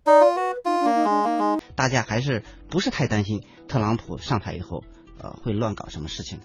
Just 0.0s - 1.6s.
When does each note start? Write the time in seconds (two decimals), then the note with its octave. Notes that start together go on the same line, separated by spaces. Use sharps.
0.07 D#4 D5
0.21 F4
0.36 F#4 B4
0.65 D#4 F4
0.80 D4
0.85 A#3
0.95 D#4
1.04 G#3
1.10 D4
1.24 A#3 D#4
1.39 G#3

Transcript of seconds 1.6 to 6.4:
大家还是不是太担心特朗普上台以后，呃，会乱搞什么事情。